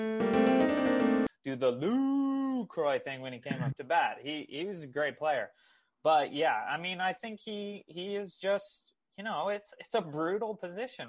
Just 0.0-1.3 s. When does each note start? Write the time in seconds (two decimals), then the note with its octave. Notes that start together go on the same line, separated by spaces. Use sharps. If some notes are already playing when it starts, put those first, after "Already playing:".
Already playing: A3
0.20 G3 A#3
0.33 A3 C4
0.46 A3 C4
0.60 D#4
0.69 D4
0.77 C4
0.86 A#3 D4
1.00 A3 C4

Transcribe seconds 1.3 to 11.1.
do the Lucroy thing when he came up to bat. He he was a great player. But yeah, I mean, I think he he is just you know it's it's a brutal position